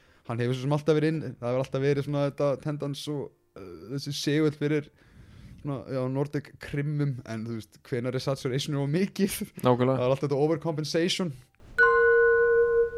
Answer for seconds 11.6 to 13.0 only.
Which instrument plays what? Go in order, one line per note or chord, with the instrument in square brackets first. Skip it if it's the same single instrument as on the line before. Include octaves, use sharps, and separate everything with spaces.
[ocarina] A#4 [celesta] C6 F#6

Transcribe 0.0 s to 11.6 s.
Hann hefur svo sem alltaf verið inn. Það hefur alltaf verið svona þetta tendans og uh, þessi segull fyrir svona, já, Nordic krimmum. En þú veist, hvenar er saturation og mikið? Það nákvæmlega er alltaf þetta overcompensation.